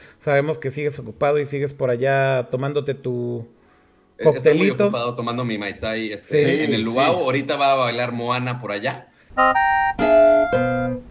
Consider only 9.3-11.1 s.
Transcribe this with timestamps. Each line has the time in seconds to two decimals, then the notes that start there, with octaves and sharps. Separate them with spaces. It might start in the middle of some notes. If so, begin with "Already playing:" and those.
9.38 C4 D#5 F6
9.55 G5 A#5
9.99 D4 G#4 E5 F5
10.52 B2 C5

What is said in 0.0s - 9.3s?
Sabemos que sigues ocupado y sigues por allá tomándote tu Eh, Estoy muy coctelito. ocupado tomando mi Mai Tai este, Sí, en el sí. luau. Ahorita va a bailar Moana por allá.